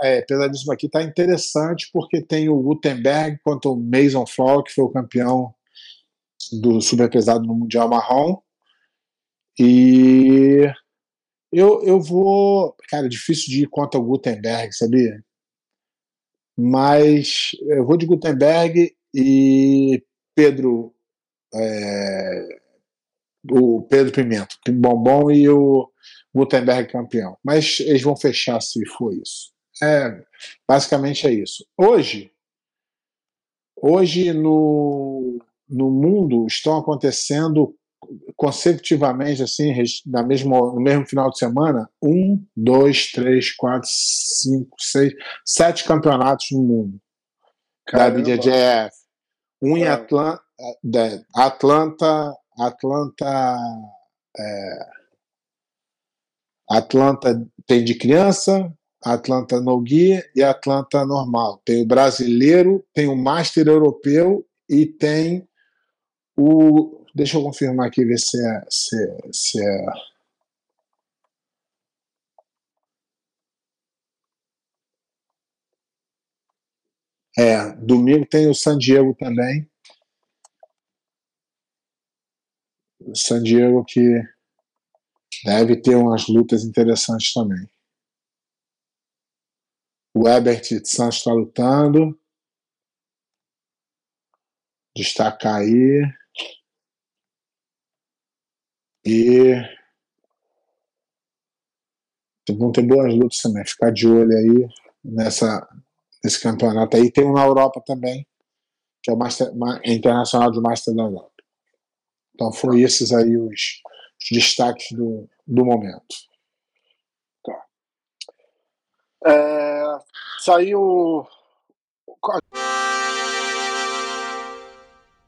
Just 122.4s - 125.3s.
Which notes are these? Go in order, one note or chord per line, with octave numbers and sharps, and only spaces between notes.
A#3 C4 G4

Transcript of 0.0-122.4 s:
é, pesadíssima aqui tá interessante porque tem o Gutenberg contra o Mason Flow, que foi o campeão do super pesado no Mundial Marrom. E eu, eu vou. Cara, difícil de ir contra o Gutenberg, sabia? Mas eu vou de Gutenberg e Pedro. É, o Pedro Pimenta, Bombom e o Gutenberg campeão. Mas eles vão fechar se for isso. É, basicamente é isso. Hoje, hoje no, no mundo estão acontecendo consecutivamente, assim, na mesmo, no mesmo final de semana, um, dois, três, quatro, cinco, seis, sete campeonatos no mundo Caramba. da BJJF. Um em Atlanta, Atlanta, Atlanta, é, Atlanta tem de criança, Atlanta no guia e Atlanta normal. Tem o brasileiro, tem o Master Europeu e tem o. Deixa eu confirmar aqui, ver se é. Se, é, se é É, domingo tem o San Diego também. O San Diego que deve ter umas lutas interessantes também. O Ebert Santos está lutando. Destacar aí. E vão ter boas lutas também. Ficar de olho aí nessa, nesse campeonato aí. Tem um na Europa também, que é o Master, Internacional do Master da Europa. Então foram esses aí os, os destaques do, do momento. Tá. É, saiu. A